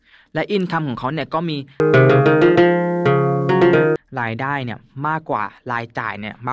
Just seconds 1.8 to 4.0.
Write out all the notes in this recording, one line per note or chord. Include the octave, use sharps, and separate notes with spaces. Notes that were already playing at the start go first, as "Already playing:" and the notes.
Already playing: D#3 G#3
C3
C#3
D#3
F3
F3
C#3
F#3
F3
D#3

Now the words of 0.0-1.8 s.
และ income ของเขาเนี่ยก็มี